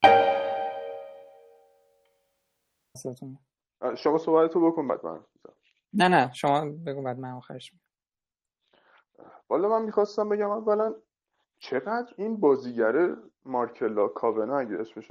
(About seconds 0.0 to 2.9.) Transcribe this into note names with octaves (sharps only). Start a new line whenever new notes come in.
A#4 C#5 D#5 G5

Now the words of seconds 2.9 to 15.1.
صداتون شما صحبتتو بکن بعد من نه نه شما بگو بعد من آخرش والا من می‌خواستم بگم اولا چقدر این بازیگر مارکلا کاونا اگه اسمش